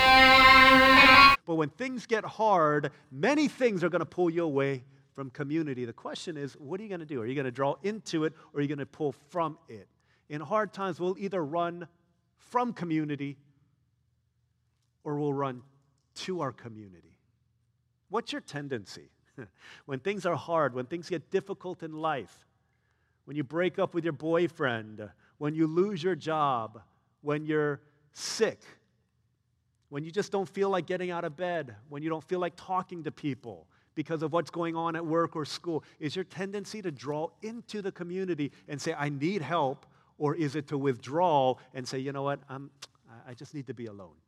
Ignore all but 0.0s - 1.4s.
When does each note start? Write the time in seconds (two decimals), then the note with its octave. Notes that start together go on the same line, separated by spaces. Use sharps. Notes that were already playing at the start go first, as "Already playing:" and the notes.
Already playing: C4
0.97 C#4
1.06 C4
1.15 C#4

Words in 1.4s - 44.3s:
But when things get hard, many things are going to pull you away from community. The question is, what are you going to do? Are you going to draw into it or are you going to pull from it? In hard times, we'll either run from community or we'll run to our community. What's your tendency? when things are hard, when things get difficult in life, when you break up with your boyfriend, when you lose your job, when you're sick, when you just don't feel like getting out of bed, when you don't feel like talking to people, because of what's going on at work or school? Is your tendency to draw into the community and say, I need help? Or is it to withdraw and say, you know what, I'm, I just need to be alone?